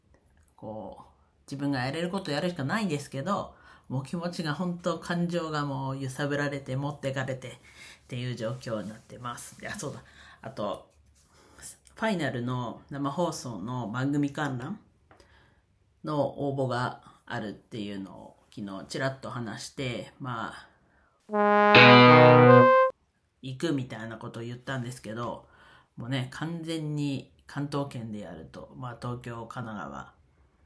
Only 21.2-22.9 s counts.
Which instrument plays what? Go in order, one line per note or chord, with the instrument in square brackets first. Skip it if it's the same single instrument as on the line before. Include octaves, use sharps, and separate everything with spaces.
[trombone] G#3
[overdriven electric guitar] B2
[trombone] D#3
C5